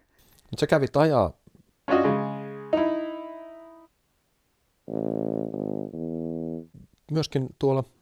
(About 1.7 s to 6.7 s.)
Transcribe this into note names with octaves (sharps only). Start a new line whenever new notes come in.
C#4 D4 F4 F#4 D#5
C#3 G#3
D#4 E4
A1
G#1
E2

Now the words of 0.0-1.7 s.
Mutta sä kävit ajaa